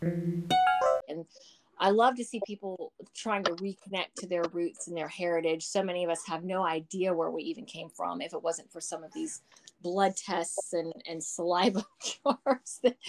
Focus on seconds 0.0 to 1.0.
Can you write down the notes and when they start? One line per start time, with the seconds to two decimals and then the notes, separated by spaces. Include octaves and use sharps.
0.02 E3 F3
0.51 F#5
0.67 G#5 F6
0.81 C5 D5 E5